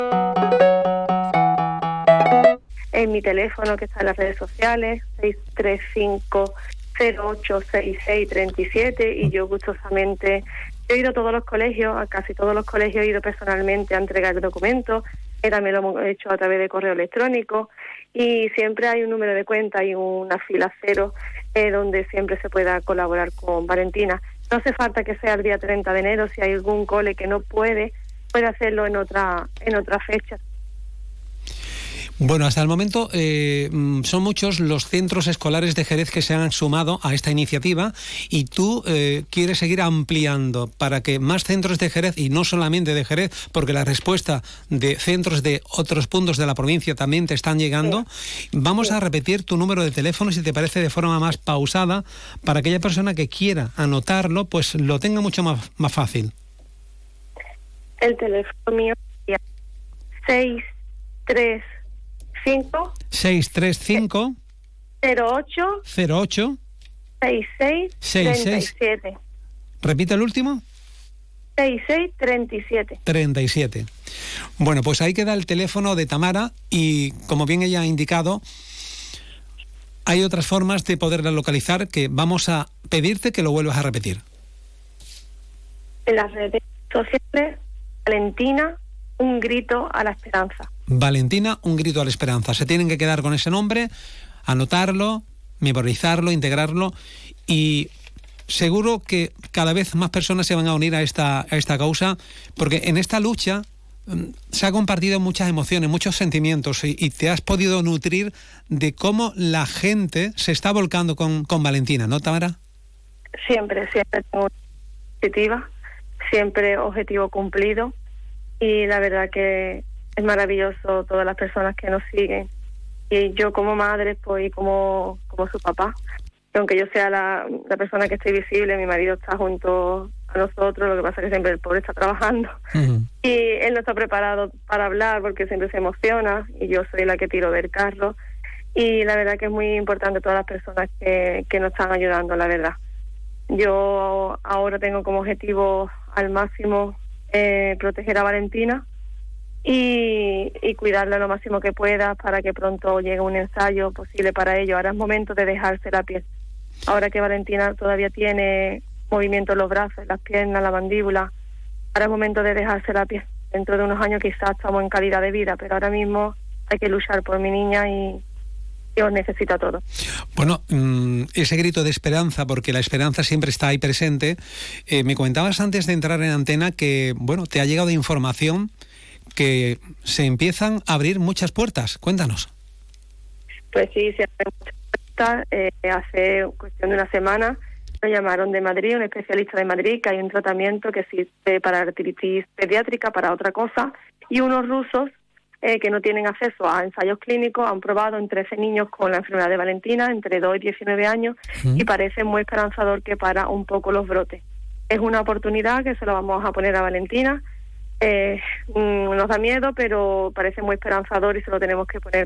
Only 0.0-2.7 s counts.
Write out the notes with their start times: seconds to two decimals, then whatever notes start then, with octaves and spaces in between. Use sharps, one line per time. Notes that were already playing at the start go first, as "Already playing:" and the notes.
Already playing: B3 B4
0.12 F#3
0.36 F#3
0.42 G#4
0.52 B4
0.60 F#3 C#5
0.85 F#3
1.09 F#3
1.34 E3 F#5
1.58 E3
1.82 E3
2.07 E3 E5
2.20 G#5
2.26 F#5
2.31 B3
2.44 E5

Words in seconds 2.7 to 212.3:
en mi teléfono que está en las redes sociales, 635 086637 y yo gustosamente he ido a todos los colegios, a casi todos los colegios he ido personalmente a entregar documentos, también lo hemos hecho a través de correo electrónico y siempre hay un número de cuenta y una fila cero eh, donde siempre se pueda colaborar con Valentina. No hace falta que sea el día 30 de enero, si hay algún cole que no puede, puede hacerlo en otra, en otra fecha. Bueno, hasta el momento eh, mm, son muchos los centros escolares de Jerez que se han sumado a esta iniciativa y tú eh, quieres seguir ampliando para que más centros de Jerez y no solamente de Jerez, porque la respuesta de centros de otros puntos de la provincia también te están llegando. Vamos a repetir tu número de teléfono si te parece de forma más pausada para aquella persona que quiera anotarlo, pues lo tenga mucho más, más fácil. El teléfono mío sería 635 635 08 08 66 66. 37. Repite el último. 66 37. 37. Bueno, pues ahí queda el teléfono de Tamara y como bien ella ha indicado, hay otras formas de poderla localizar que vamos a pedirte que lo vuelvas a repetir. En las redes sociales, Valentina, un grito a la esperanza. Valentina, un grito a la esperanza. Se tienen que quedar con ese nombre, anotarlo, memorizarlo, integrarlo y seguro que cada vez más personas se van a unir a esta, a esta causa porque en esta lucha mm, se ha compartido muchas emociones, muchos sentimientos y, te has podido nutrir de cómo la gente se está volcando con, con Valentina, ¿no, Tamara? Siempre, siempre tengo siempre objetivo cumplido y la verdad que es maravilloso todas las personas que nos siguen. Y yo como madre pues y como, como su papá. Que aunque yo sea la, la persona que estoy visible mi marido está junto a nosotros lo que pasa es que siempre el pobre está trabajando. Y él no está preparado para hablar porque siempre se emociona y yo soy la que tiro del carro. Y la verdad que es muy importante todas las personas que, que nos están ayudando la verdad. Yo ahora tengo como objetivo al máximo eh, proteger a Valentina y, cuidarla lo máximo que pueda para que pronto llegue un ensayo posible para ello. Ahora es momento de dejarse la piel. Ahora que Valentina todavía tiene movimiento en los brazos, las piernas, la mandíbula, ahora es momento de dejarse la piel. Dentro de unos años quizás estamos en calidad de vida, pero ahora mismo hay que luchar por mi niña y, y os necesito a todos. Bueno, mm, ese grito de esperanza, porque la esperanza siempre está ahí presente. Eh, me comentabas antes de entrar en antena que, bueno, te ha llegado información que se empiezan a abrir muchas puertas. Cuéntanos. Pues sí, se abre muchas puertas. Eh, hace cuestión de una semana me llamaron de Madrid, un especialista de Madrid, que hay un tratamiento que existe para artritis pediátrica, para otra cosa, y unos rusos eh, que no tienen acceso a ensayos clínicos han probado en 13 niños con la enfermedad de Valentina entre 2 y 19 años y parece muy esperanzador que para un poco los brotes. Es una oportunidad que se lo vamos a poner a Valentina. Eh, mm, nos da miedo, pero parece muy esperanzador y se lo tenemos que poner